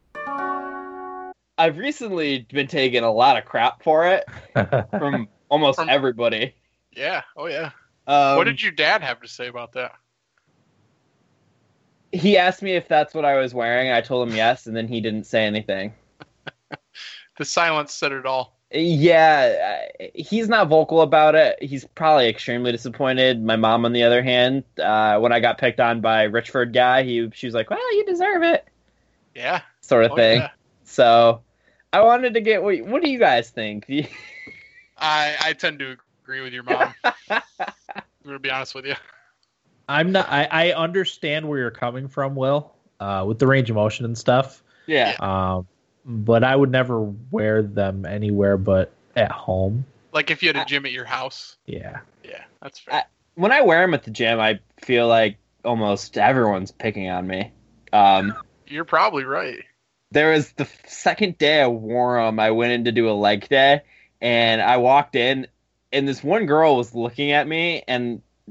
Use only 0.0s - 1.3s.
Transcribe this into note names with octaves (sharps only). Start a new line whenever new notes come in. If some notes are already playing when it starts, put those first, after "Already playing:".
D5
C#4
F#4